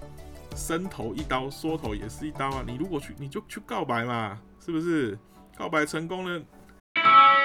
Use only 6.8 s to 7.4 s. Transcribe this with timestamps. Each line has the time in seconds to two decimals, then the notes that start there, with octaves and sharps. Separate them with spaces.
6.97 E4
7.05 C#4 E6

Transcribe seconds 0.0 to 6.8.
伸头一刀，缩头也是一刀啊！你如果去，你就去告白嘛，是不是？告白成功了，